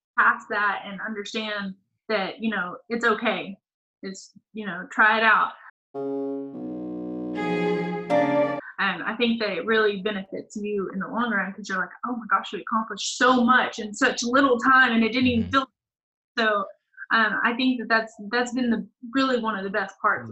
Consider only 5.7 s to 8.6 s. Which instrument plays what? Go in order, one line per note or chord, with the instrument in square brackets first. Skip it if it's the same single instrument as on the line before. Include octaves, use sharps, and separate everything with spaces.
[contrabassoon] C#3
B1
[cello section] F3 G#4
[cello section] C#3 D5 [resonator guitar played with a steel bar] A#3 D4